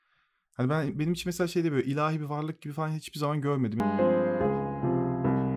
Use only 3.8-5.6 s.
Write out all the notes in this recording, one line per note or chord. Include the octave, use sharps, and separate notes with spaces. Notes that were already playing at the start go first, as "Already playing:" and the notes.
Already playing: G2 G#3 G#4
F3 C4 C5
C#2 G#3 G#4
C3 F3
C2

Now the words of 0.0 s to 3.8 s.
Hani ben benim için mesela şeyde böyle ilahi bir varlık gibi falan hiçbir zaman görmedim